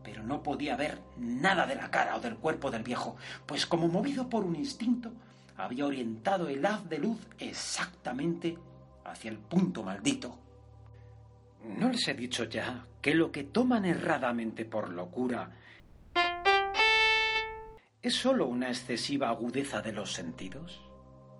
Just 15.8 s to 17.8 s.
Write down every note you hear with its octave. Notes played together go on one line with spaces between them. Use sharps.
F4
G4
A4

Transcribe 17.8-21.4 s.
es sólo una excesiva agudeza de los sentidos?